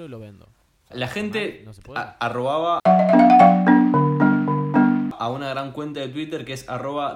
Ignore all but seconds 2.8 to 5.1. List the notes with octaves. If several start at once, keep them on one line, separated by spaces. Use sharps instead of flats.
F#3 E5 F#5
D#5
B3 D4 E5
F5
F#5
F#3 F5 G5
B3 D4
D3
G3 B3 D4
D3
G3 B3 D4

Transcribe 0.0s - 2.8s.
y lo vendo. O sea, La está gente no arrobaba